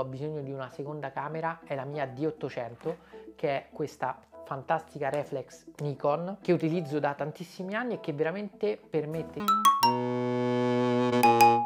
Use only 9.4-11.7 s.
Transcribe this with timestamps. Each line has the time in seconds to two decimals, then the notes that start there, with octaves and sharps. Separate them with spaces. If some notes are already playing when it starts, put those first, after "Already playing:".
Already playing: G#3
9.48 E6
9.65 C#6
9.83 B2 A#5
11.12 B2
11.23 A#2 G#5
11.41 G#5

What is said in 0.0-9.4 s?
bisogno di una seconda camera è la mia D800 che è questa fantastica reflex Nikon che utilizzo da tantissimi anni e che veramente permette